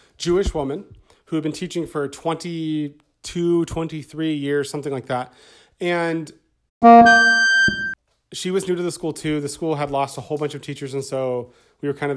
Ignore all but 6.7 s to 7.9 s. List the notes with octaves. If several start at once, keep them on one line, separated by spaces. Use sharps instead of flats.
A#3
G6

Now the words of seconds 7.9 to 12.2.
she was new to the school too. The school had lost a whole bunch of teachers, and so we were kind of